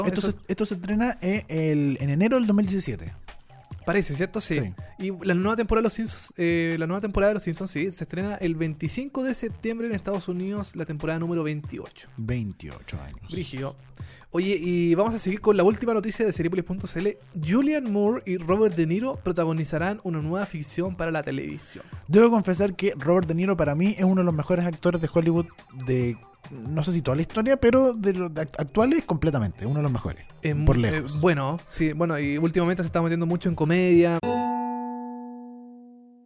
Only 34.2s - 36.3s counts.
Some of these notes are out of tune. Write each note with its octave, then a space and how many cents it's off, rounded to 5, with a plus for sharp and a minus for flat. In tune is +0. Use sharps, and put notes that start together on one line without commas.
B3 -30 A5 +0